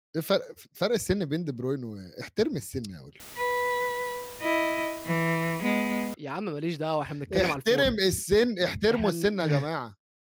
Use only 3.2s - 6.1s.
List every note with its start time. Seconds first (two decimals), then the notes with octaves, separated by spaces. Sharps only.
3.37 B4
4.41 E4 D#5
5.06 E3
5.60 G#3 B3